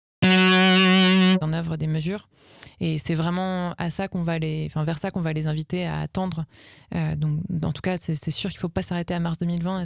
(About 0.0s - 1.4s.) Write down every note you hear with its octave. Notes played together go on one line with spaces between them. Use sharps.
F#3